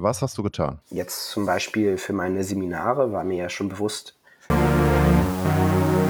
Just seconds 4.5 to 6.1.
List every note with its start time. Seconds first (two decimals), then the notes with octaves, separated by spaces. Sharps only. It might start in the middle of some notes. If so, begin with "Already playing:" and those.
Already playing: D2 D3 F3 A#3
4.65 D2
4.92 D3 F3 A#3
5.18 F#2
5.45 D#3 F#3
5.71 F#2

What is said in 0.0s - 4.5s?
Was hast du getan? Jetzt zum Beispiel für meine Seminare war mir ja schon bewusst,